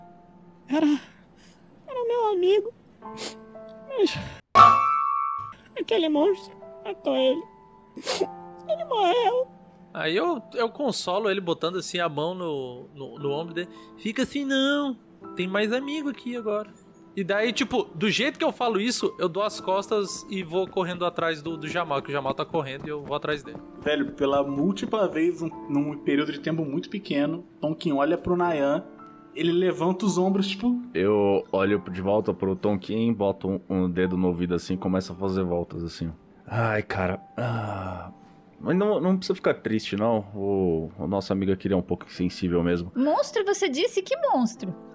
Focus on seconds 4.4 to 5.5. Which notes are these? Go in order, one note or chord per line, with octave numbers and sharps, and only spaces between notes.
C#6 D6 E6